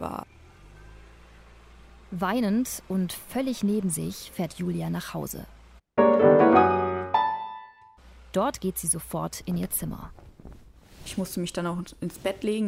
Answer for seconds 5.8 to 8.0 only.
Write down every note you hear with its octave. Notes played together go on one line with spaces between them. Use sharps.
G3 G#3 A#3 D4 A#4 C#5
D#3 G3 B3 D4 A4
G#3 A#3 E4 B4 C#5 F#5
F#2 G3 F#5 G#5 D#6
A5 B5